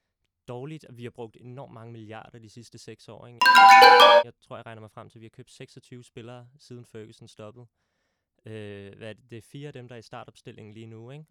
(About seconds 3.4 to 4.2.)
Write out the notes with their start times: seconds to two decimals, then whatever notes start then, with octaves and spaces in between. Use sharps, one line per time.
3.41 B5 G6
3.55 G5 B5 F6
3.69 F#6 A6 C#7 D#7
3.82 B4 G#5 F#6 G6
4.00 D5 A#5 D6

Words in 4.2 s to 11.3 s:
Jeg tror, jeg regner mig frem til, at vi har købt 26 spillere, siden Ferguson stoppede. Øh, hvad er det? det er fire af dem, der er i startopstillingen lige nu, ikke?